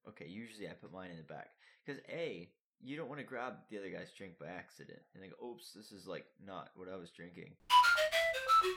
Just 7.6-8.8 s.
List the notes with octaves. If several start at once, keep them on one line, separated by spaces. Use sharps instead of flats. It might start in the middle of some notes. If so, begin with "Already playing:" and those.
B5
F6
D#5
E5
C5
E6
F#4